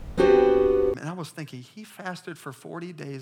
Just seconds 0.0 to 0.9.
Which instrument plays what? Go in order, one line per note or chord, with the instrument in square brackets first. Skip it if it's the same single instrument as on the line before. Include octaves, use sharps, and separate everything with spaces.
[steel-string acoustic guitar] B3 C4 D4 F#4 G4 C5